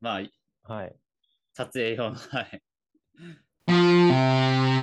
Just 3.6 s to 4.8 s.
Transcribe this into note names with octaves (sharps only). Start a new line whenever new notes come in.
F3
C3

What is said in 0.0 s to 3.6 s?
まあ、はい。撮影用の、はい。